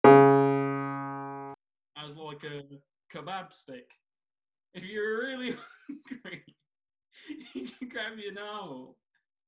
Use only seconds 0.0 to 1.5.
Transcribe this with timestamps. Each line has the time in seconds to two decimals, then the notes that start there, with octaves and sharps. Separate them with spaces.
0.04 C#3